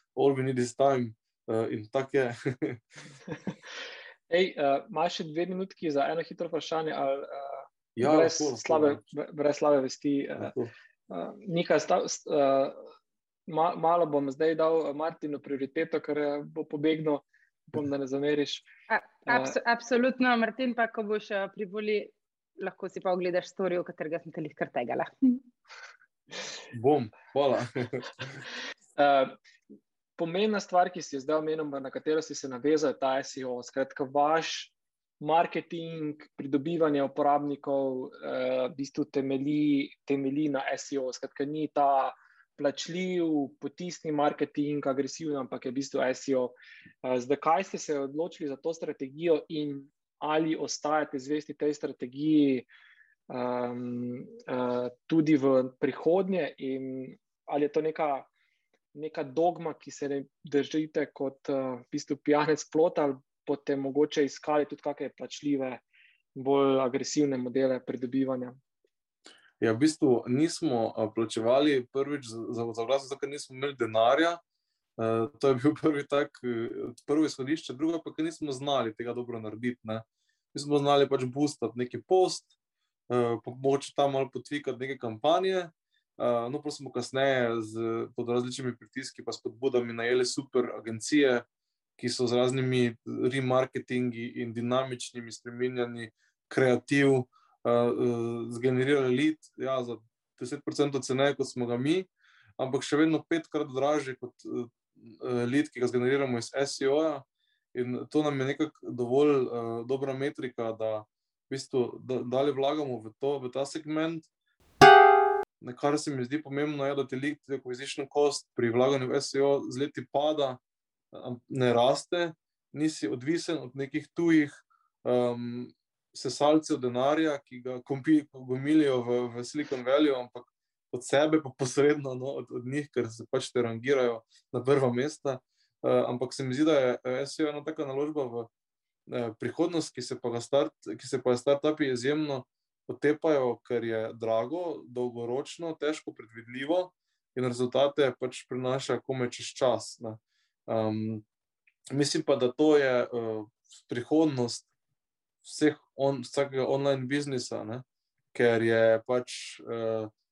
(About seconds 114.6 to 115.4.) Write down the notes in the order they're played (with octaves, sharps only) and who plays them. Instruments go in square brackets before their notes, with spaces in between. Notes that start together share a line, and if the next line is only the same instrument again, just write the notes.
[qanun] G4 G#4 F5 F#5